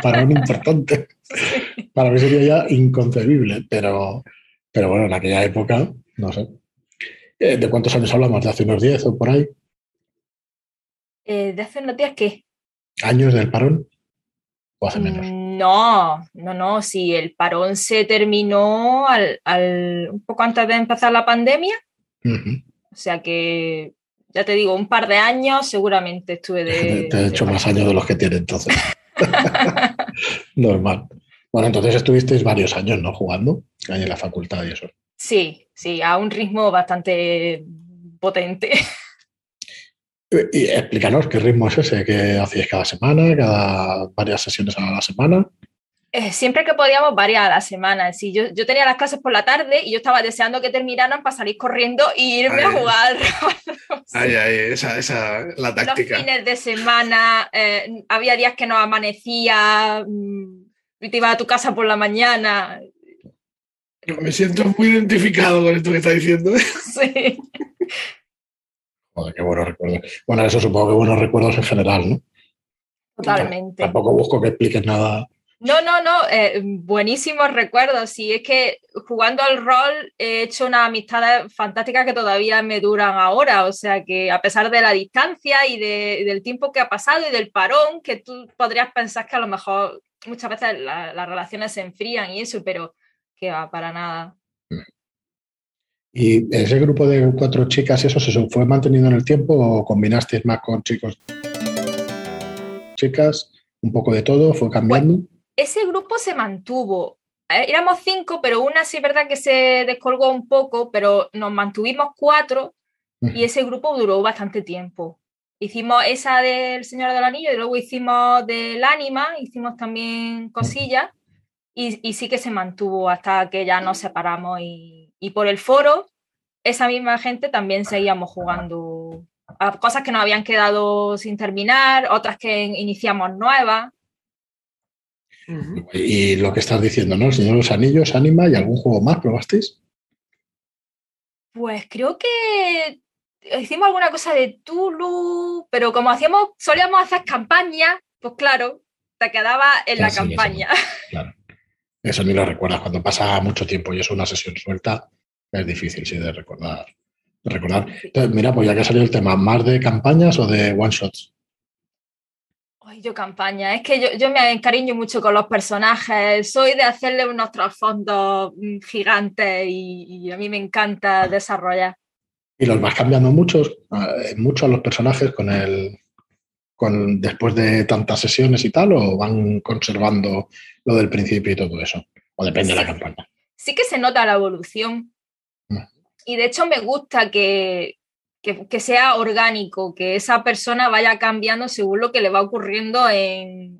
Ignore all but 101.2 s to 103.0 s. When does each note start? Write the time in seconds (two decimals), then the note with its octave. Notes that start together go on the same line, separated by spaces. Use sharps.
101.29 D4
101.44 D4 D5
101.54 E5
101.60 A3
101.66 D5
101.76 G3 E5
101.82 C5
101.87 D5
101.93 D4
101.98 D5
102.08 G3 E4
102.25 E2
102.41 G3
102.57 D2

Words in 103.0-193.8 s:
chicas? ¿Un poco de todo? ¿Fue cambiando? ese grupo se mantuvo. Éramos cinco, pero una sí es verdad que se descolgó un poco, pero nos mantuvimos cuatro y ese grupo duró bastante tiempo. Hicimos esa del Señor del Anillo y luego hicimos del Ánima, hicimos también cosillas y, y, sí que se mantuvo hasta que ya nos separamos y, y por el foro esa misma gente también seguíamos jugando a cosas que nos habían quedado sin terminar, otras que iniciamos nuevas. Y lo que estás diciendo, ¿no? El Señor de los Anillos, Anima y algún juego más, ¿probasteis? Pues creo que hicimos alguna cosa de Tulu, pero como hacíamos, solíamos hacer campañas, pues claro, te quedaba en la campaña. claro. Eso ni lo recuerdas. Cuando pasa mucho tiempo y es una sesión suelta, es difícil, sí, de recordar. De recordar. Entonces, mira, pues ya que ha salido el tema, ¿más de campañas o de one shots? Ay, yo campaña, es que yo, yo, me encariño mucho con los personajes, soy de hacerle unos trasfondos mm, gigantes y, a mí me encanta desarrollar. ¿Y los vas cambiando muchos, mucho a los personajes con el, con, después de tantas sesiones y tal, o van conservando lo del principio y todo eso? ¿O depende de la campaña? Sí que se nota la evolución. Mm. Y de hecho me gusta que, que, sea orgánico, que esa persona vaya cambiando según lo que le va ocurriendo en,